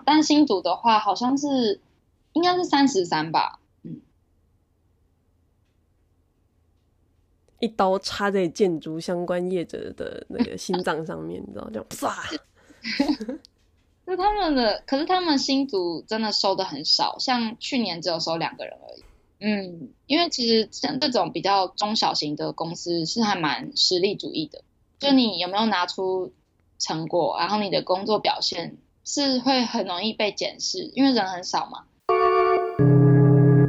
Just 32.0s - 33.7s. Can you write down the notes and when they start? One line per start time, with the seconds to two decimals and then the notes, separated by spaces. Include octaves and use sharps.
32.09 F#4 A4 F5 C#6 D6
32.79 C3 E3 D4 G#4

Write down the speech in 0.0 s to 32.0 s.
但新组的话，好像是应该是三十三吧。嗯，一刀插在建筑相关业者的那个心脏上面，你知道，这样唰。就他们的，可是他们新组真的收的很少，像去年只有收两个人而已。嗯，因为其实像这种比较中小型的公司是还蛮实力主义的。就你有没有拿出成果，然后你的工作表现是会很容易被检视，因为人很少嘛，